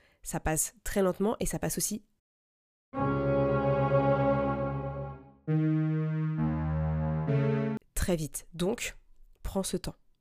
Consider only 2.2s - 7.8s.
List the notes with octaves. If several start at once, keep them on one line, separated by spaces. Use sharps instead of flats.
C#2 C3 C#4
D#3
D#2
C#3 A3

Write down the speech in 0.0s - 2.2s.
ça passe très lentement et ça passe aussi